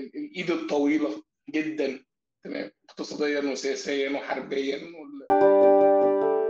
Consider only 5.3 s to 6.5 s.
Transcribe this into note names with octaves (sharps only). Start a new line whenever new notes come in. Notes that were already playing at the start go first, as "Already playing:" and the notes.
Already playing: D4 G4 D5
G3
D4 G4 D5
G3
D4 G4 D5
A3